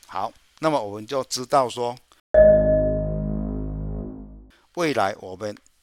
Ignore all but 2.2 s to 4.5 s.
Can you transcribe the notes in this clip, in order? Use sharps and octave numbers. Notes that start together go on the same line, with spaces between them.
G#1 D#5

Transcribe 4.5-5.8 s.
未来我们